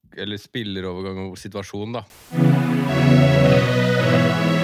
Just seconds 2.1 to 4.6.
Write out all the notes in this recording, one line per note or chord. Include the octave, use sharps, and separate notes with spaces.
C#3 E3 B3
E2 C#3 F#3 B3 C#5 E5
B2 F#3 B3 B4 D#5
G#2 E3 B3 C#5 E5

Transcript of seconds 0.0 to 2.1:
eller spillerovergang og situasjon, da.